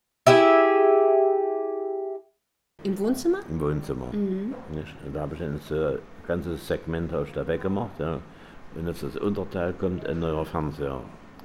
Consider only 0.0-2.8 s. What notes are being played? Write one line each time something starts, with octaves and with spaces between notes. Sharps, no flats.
E4 G4 G#4 E5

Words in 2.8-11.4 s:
Im Wohnzimmer? im Wohnzimmer. Und da habe ich ein ganzes Segment habe ich da weggemacht. Ja. Und jetzt das Unterteil kommt ein neuer Fernseher.